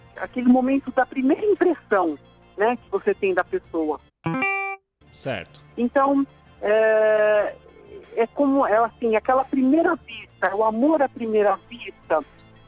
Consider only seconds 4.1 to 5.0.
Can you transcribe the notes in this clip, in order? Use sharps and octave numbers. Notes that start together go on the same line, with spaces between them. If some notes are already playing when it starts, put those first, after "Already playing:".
E3
C4
G4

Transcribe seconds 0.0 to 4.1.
aquele momento da primeira impressão, né, que você tem da pessoa.